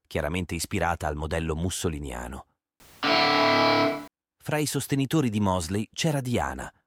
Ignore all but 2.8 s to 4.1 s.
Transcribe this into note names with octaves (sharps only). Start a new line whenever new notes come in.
D3 E4